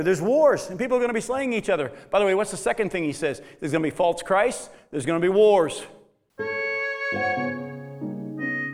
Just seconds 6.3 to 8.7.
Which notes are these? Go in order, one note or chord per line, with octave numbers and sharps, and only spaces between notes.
A4 C#5
F4 C5 F#5
C#3 B3
G3 A#3 D#4
B3 C#4 D#5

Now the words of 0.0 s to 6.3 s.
There's wars, and people are going to be slaying each other. By the way, what's the second thing he says? There's going to be false Christ, there's going to be wars.